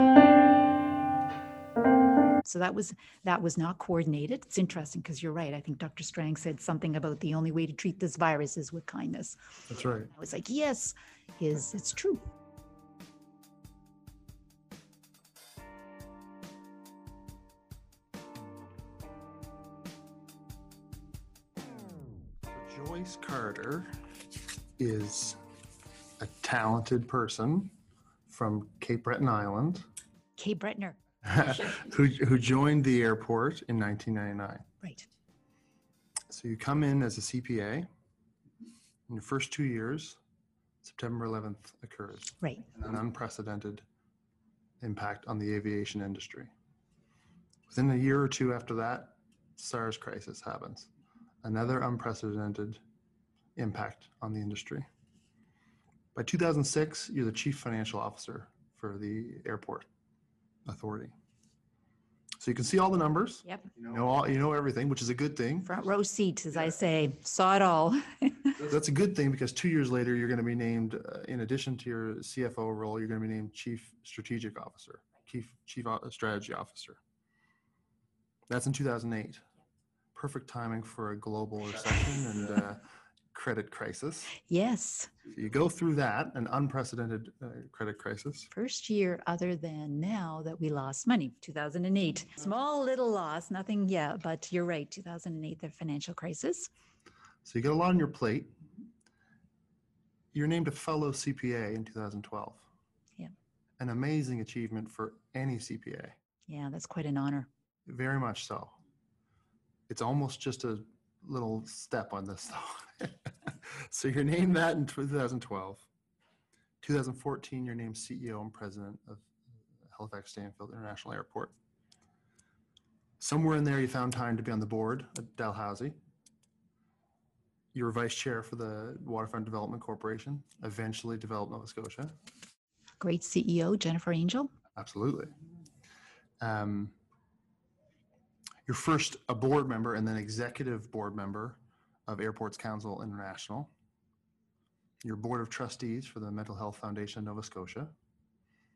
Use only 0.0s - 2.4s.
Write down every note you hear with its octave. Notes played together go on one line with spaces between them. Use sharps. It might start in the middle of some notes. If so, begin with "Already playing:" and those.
Already playing: C4
D4
A#3
C4
D4